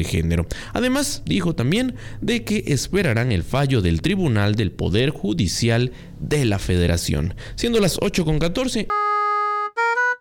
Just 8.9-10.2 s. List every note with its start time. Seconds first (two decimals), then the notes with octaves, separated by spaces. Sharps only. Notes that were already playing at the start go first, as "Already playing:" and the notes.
Already playing: G#4
9.77 A#4
9.96 B4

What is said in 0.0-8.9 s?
género. Además, dijo también de que esperarán el fallo del Tribunal del Poder Judicial de la Federación. Siendo las 8.14,